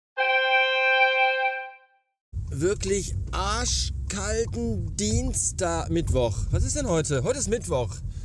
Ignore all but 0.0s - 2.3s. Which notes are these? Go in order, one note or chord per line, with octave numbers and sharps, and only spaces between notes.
C5 G5